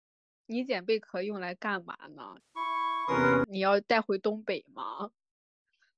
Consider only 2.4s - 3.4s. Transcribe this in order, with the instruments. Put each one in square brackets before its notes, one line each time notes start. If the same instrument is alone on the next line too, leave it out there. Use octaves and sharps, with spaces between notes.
[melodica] E4 C#6
[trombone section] E2 C3 C#4 [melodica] A#4 C6 D#6 [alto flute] B4